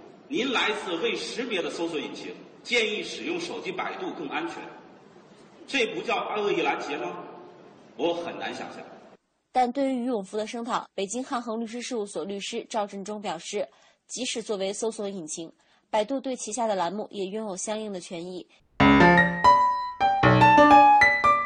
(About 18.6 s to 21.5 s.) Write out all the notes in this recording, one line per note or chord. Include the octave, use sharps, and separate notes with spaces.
C#2
F3
A#6
B5
G5
B1
A5
D4
G#5
B6
D6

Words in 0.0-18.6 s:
您来自未识别的搜索引擎，建议使用手机百度更安全。这不叫恶意拦截吗？我很难想象。但对于于永福的声讨，北京汉恒律师事务所律师赵振中表示，即使作为搜索引擎。百度对旗下的栏目也拥有相应的权益。